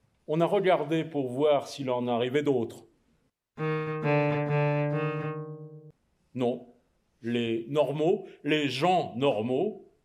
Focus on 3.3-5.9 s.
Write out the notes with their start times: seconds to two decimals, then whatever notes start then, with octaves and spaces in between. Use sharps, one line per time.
3.58 D#3
4.03 D3
4.47 D3
4.92 D#3